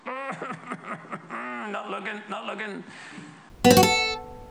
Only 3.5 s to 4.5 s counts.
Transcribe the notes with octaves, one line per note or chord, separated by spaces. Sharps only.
B3
C4
F#4
A4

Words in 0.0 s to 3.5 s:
not looking, not looking.